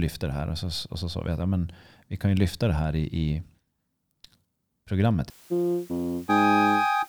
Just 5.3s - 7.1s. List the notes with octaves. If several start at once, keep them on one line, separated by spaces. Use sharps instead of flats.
F3
F2
G#2 G5 G#5 D#6